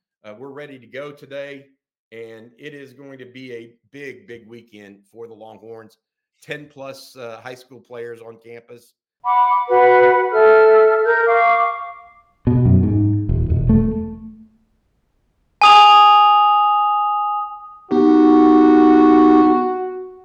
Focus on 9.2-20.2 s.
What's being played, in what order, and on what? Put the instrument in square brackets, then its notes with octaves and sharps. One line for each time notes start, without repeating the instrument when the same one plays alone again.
[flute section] F#5 B5 D6
F#4 B4 F#5 B5
A4 E5 F6
A#4 G6
F5 C#6 D6
[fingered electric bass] B2
F#2
G#2
D#1
E1
A3
[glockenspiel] G#5 D#6 F7
[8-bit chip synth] B3 D#4 G4 [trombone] F#4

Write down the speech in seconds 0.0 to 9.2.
Uh, we're ready to go today. and it is going to be a big, big weekend for the Longhorns. 10 plus uh, high school players on campus,